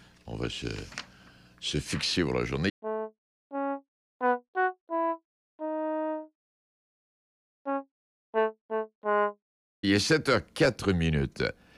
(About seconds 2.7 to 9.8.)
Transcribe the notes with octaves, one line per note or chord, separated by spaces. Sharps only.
A3
C#4
B3
F#4
E4
D#4
C#4
A3
A3
G#3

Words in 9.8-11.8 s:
Il est 7h04 minutes.